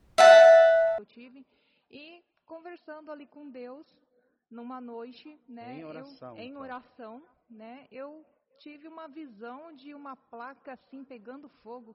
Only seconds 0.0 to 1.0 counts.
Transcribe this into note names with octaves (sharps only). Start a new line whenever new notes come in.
E5 F#5 A5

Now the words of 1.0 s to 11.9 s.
eu tive. E conversando ali com Deus, numa noite, né? Em oração. Eu, em então. oração, né? Eu tive uma visão de uma placa assim pegando fogo,